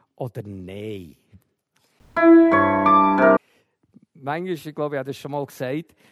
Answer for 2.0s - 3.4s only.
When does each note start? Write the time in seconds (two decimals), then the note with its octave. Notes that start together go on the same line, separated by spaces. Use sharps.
2.16 E4
2.51 G2 C#5
2.86 A5 D6
3.18 C3 A#4